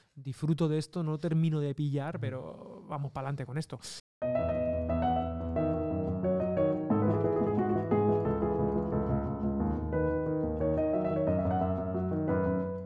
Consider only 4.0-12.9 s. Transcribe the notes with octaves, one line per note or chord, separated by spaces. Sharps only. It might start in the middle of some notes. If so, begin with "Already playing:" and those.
B2 D#5
E2 E5
D#5
E2
E2
E2 E5
E2 F#5
E5
E2
E2
D#3 E5
D#3
F#2
F#2
F#3 C#5
F#3 D#5
D#3 C#5
D#3
G#2 A4
B4
E3
G#4
E3 G#4
G#4
G#2
G#4
G#2 F#4
F#4
E3
G#2 G#4
E3
C#2 A4
E3 G#4
C#2
E3
C#2 A4
C#2
C#2
C#2
D#2
D#2
D#3 B4
D#3
D#3
D#2
D#3 C#5
D#3 D#5
F#3 E5
E5
D#3
C#5
F#2 D#5
E5
F#2
F#5
F#2 E5
F#2
F#3
D#3
F#2 B4
F#2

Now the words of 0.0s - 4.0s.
Disfruto de esto, no termino de pillar, pero vamos para adelante con esto.